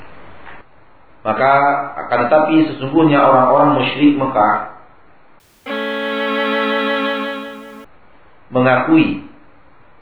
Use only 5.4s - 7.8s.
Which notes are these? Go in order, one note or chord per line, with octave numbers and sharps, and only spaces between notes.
A3 C#4